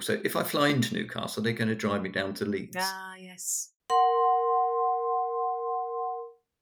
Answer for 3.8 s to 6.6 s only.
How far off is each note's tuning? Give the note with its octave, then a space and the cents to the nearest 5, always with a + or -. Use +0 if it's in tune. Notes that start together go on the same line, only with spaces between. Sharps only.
A#4 +0 F#5 +0 C6 +0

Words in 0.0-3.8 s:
So if I fly into Newcastle, they're going to drive me down to Leeds. Ah, yes,